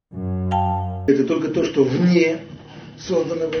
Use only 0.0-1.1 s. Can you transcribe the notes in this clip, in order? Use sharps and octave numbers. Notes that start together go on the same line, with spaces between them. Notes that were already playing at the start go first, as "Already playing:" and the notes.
F#2
F5 G5 A5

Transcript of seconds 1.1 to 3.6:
это только то, что вне созданного